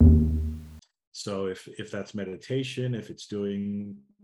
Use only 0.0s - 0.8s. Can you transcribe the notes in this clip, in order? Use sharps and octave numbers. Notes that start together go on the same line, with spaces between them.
D#2